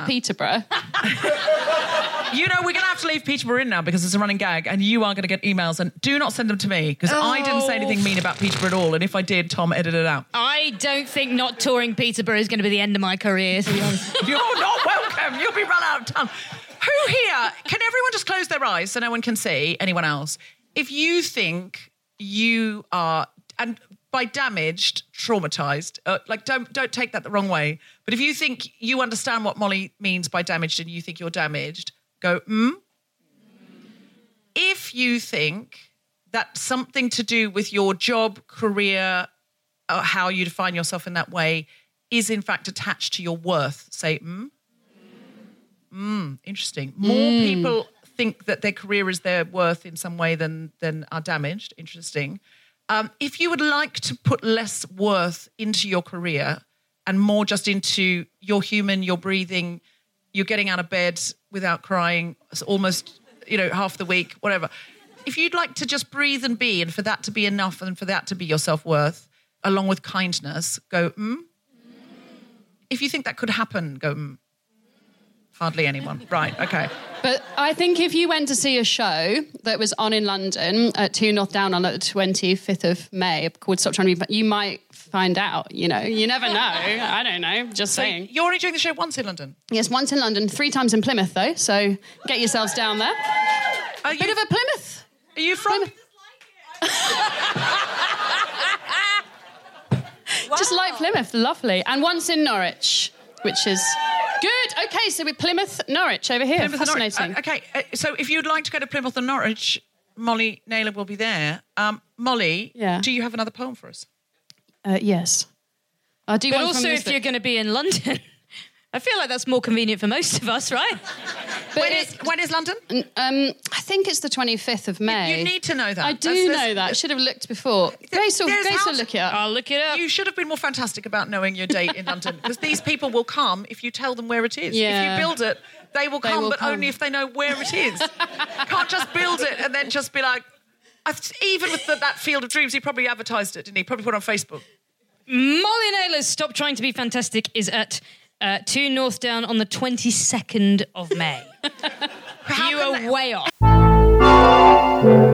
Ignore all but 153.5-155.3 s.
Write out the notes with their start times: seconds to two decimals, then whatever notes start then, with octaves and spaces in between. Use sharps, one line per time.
153.61 A1 A4
154.19 C4 F#4 B4 D5 F5 A5
155.01 C3 A3 B3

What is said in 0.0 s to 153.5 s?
that. Peterborough. You know, we're going to have to leave Peterborough in now because it's a running gag, and you are going to get emails. And do not send them to me because I didn't say anything mean about Peterborough at all. And if I did, Tom edited it out. I don't think not touring Peterborough is going to be the end of my career, to be honest. You're not welcome. You'll be run out of town. Who here? Can everyone just close their eyes so no one can see anyone else? If you think you are, and by damaged, traumatized, uh, like don't don't take that the wrong way. But if you think you understand what Molly means by damaged, and you think you're damaged, go hmm. If you think that something to do with your job, career, or how you define yourself in that way is in fact attached to your worth, say hmm. Mm, interesting. More people think that their career is their worth in some way than than are damaged. Interesting. Um, if you would like to put less worth into your career and more just into you're human, you're breathing, you're getting out of bed without crying, it's almost you know half the week, whatever. If you'd like to just breathe and be, and for that to be enough, and for that to be your self worth, along with kindness, go. Mm? If you think that could happen, go. Mm. Hardly anyone. Right. Okay. But I think if you went to see a show that was on in London at 2 North Down on the 25th of May called Stop Trying to Be, you might find out, you know. You never know. I don't know. Just So saying. you're only doing the show once in London. Yes, once in London, three times in Plymouth, though. So get yourselves down there. Are Bit you, of a Plymouth. are you from? Just like Plymouth. Lovely. And once in Norwich, which is good. Okay, so we're Plymouth, Norwich over here. Plymouth. Fascinating. Uh, okay. uh, so if you'd like to go to Plymouth and Norwich, Molly Naylor will be there. Um, Molly, Yeah. do you have another poem for us? Uh, yes. I do But also, if you're going to be in London, I feel like that's more convenient for most of us, right? But When it- is, when is London? um, I think it's the 25th of May. You need to know that. I do That's- know that. I should have looked before. Grace will, there's Grace will house- look it up. I'll look it up. You should have been more fantastic about knowing your date in London because these people will come if you tell them where it is. Yeah. If you build it, they will They come, will but come. only if they know where it is. Can't just build it and then just be like, I've, even with the, that Field of Dreams, he probably advertised it, didn't he? Probably put it on Facebook. Molly Naylor's Stop Trying to Be Fantastic is at uh, 2 North Down on the 22nd of May. How You are they- way off.